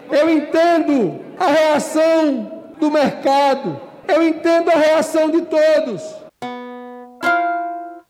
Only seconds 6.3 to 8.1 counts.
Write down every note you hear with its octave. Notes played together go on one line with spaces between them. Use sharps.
B3
E4 F4 C5 F5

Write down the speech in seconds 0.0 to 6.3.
Eu entendo a reação do mercado, eu entendo a reação de todos.